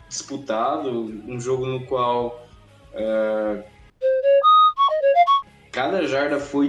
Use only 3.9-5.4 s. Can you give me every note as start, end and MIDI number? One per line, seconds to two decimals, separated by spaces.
4.02 4.19 72
4.22 4.39 73
4.42 4.66 87
4.77 4.87 85
4.89 5.01 75
5.01 5.12 73
5.14 5.21 77
5.26 5.35 85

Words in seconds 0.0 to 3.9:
disputado, um jogo no qual ah,